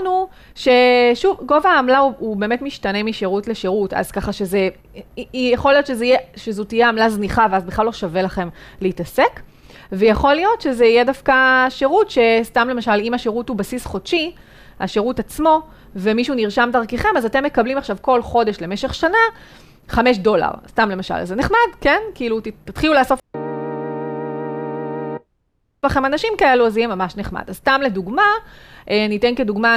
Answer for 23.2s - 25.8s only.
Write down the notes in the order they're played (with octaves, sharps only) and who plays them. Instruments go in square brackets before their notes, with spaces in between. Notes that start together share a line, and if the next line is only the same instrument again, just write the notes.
[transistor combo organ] D3 A#3 D#4 G4 A#4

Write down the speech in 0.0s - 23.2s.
הוא ששוב, גובה העמלה הוא, הוא באמת משתנה משירות לשירות, אז ככה שזה, יכול להיות שזה יהיה, שזו תהיה עמלה זניחה ואז בכלל לא שווה לכם להתעסק. ויכול להיות שזה יהיה דווקא שירות שסתם למשל, אם השירות הוא בסיס חודשי, השירות עצמו, ומישהו נרשם דרככם, אז אתם מקבלים עכשיו כל חודש למשך שנה חמש דולר, סתם למשל, זה נחמד, כן? כאילו, תתחילו לאסוף